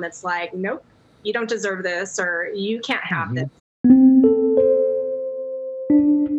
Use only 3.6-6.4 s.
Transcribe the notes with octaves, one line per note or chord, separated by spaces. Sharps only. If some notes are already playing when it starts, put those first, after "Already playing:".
B3
C4
A4
C5
D4